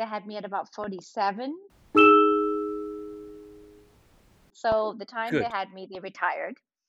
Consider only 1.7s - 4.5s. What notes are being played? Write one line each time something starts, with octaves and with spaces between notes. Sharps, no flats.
D#4 G#4 E6 E7 G7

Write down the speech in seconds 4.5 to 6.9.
So the time they had me, they retired.